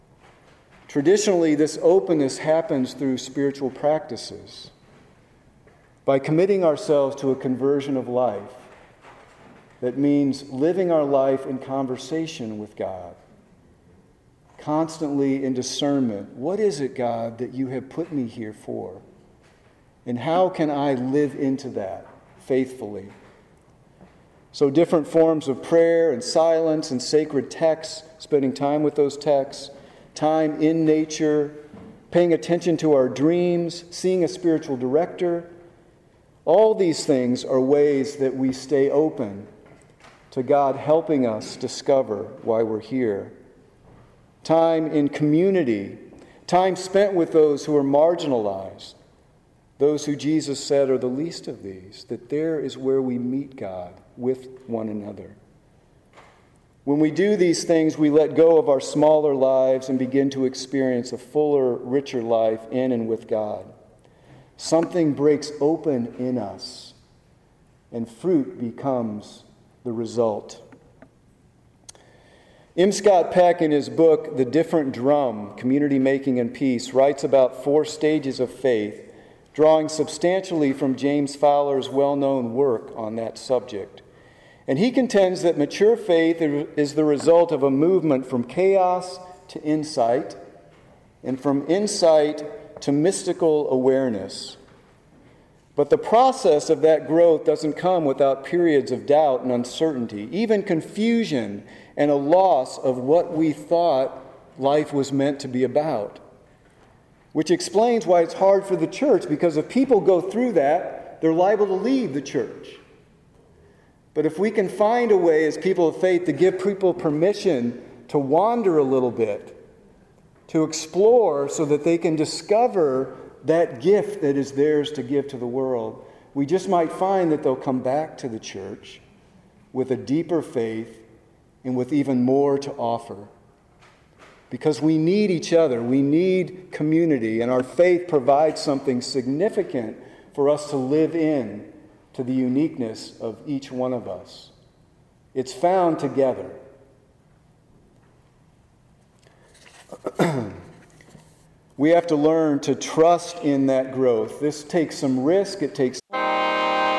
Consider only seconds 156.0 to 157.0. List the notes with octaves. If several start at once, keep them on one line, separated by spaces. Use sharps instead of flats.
A#2 G3 C4 D#4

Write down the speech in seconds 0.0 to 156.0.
Traditionally, this openness happens through spiritual practices. By committing ourselves to a conversion of life, that means living our life in conversation with God, constantly in discernment. What is it, God, that you have put me here for? And how can I live into that faithfully? So, different forms of prayer and silence and sacred texts, spending time with those texts, time in nature, paying attention to our dreams, seeing a spiritual director. All these things are ways that we stay open to God helping us discover why we're here. Time in community, time spent with those who are marginalized, those who Jesus said are the least of these, that there is where we meet God with one another. When we do these things, we let go of our smaller lives and begin to experience a fuller, richer life in and with God. Something breaks open in us, and fruit becomes the result. M. Scott Peck, in his book, The Different Drum Community Making and Peace, writes about four stages of faith, drawing substantially from James Fowler's well known work on that subject. And he contends that mature faith is the result of a movement from chaos to insight, and from insight to mystical awareness. But the process of that growth doesn't come without periods of doubt and uncertainty, even confusion and a loss of what we thought life was meant to be about. Which explains why it's hard for the church, because if people go through that, they're liable to leave the church. But if we can find a way as people of faith to give people permission to wander a little bit, to explore so that they can discover that gift that is theirs to give to the world, we just might find that they'll come back to the church with a deeper faith and with even more to offer. Because we need each other, we need community, and our faith provides something significant for us to live in to the uniqueness of each one of us. It's found together. We have to learn to trust in that growth. This takes some risk, it takes